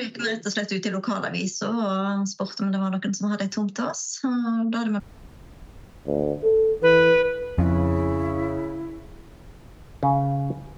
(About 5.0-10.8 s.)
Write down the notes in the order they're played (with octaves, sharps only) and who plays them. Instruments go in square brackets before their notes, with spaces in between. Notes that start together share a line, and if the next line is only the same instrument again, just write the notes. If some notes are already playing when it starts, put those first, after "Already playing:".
[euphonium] D2
A4
[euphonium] E3 [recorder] B4
[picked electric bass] F2 [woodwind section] C#3 [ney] E4
[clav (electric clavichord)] C#3